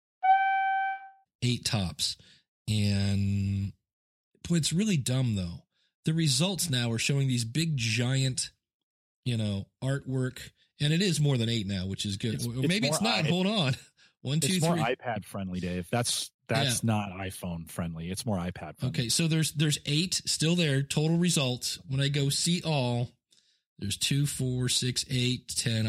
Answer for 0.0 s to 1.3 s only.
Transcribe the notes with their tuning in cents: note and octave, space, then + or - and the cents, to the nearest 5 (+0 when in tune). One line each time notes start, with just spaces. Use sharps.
G5 -20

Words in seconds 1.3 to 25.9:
eight tops. And boy, it's really dumb though. The results now are showing these big giant, you know, artwork And it is more than eight now, which is good. It's- it's maybe it's not. i- Hold on. One, two, It's more three. iPad friendly, Dave. That's that's not iPhone friendly. It's more iPad friendly. Okay, so there's there's eight still there. Total results. When I go see all, there's two, four, six, eight, ten.